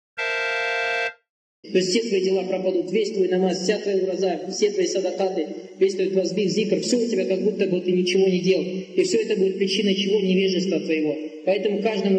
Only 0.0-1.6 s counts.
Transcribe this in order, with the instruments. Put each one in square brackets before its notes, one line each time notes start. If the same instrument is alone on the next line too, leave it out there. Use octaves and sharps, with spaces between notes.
[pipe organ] A#4 C5 E5 F5 A5